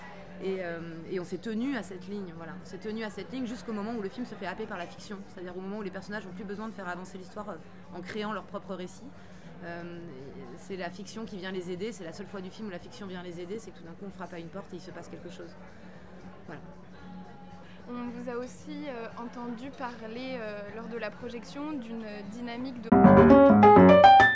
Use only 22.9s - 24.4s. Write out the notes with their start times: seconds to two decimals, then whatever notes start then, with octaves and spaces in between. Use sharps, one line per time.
22.92 C2
23.04 G1
23.17 D#2
23.30 C#4
23.50 G#2
23.63 G#4
23.76 F#2
23.89 D5
24.04 G5
24.20 A6